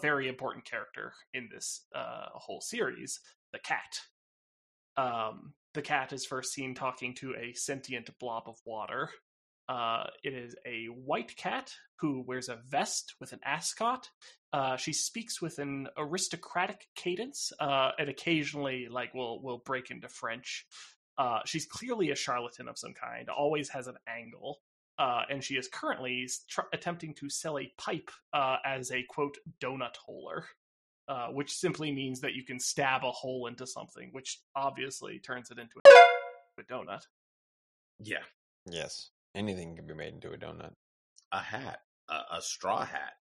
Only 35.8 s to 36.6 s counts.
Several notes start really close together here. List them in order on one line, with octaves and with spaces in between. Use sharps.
C#5 B4 F5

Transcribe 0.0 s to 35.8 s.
very important character in this uh whole series, the cat. Um the cat is first seen talking to a sentient blob of water. Uh, it is a white cat who wears a vest with an ascot uh, she speaks with an aristocratic cadence, uh, and occasionally, like, will will break into French. Uh, she's clearly a charlatan of some kind. Always has an angle, uh, and she is currently tr- attempting to sell a pipe uh, as a quote donut holer, uh, which simply means that you can stab a hole into something, which obviously turns it into